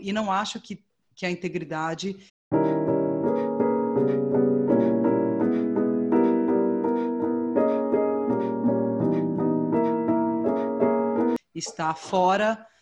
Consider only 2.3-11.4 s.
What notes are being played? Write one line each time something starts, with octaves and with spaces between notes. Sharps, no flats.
D#3 G3 C#4 E4 A#4
D#3 G3 C#4 E4 A#4
A#3 C#4 G#4 B4
A#3 C#4 G#4 B4
C#3 G3 B3
C#3 G3 B3
A#2 G3 C#4 E4 A#4
A#2 G3 C#4 E4 A#4
G#3 B3 E4
G#3 B3 E4
G3 B3 E4 A#4
G3 B3 E4 A#4
B3 E4 A#4
B3 E4 A#4
A#3 C#4 G#4 D#5
A#3 C#4 G#4 D#5
A#2 G3 A#3 C#4
A#2 G3 A#3 C#4
E3 G3 B3 D#4
E3 G3 B3 D#4
A#3 E4 A#4 E5
A#3 E4 A#4 E5
A#3 C#4 G#4 C#5 E5
A#3 C#4 G#4 C#5 E5
B3 E4 A#4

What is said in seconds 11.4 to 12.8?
está fora